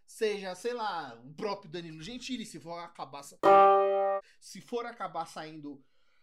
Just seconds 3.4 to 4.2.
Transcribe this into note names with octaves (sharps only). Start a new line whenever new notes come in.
G3 D#5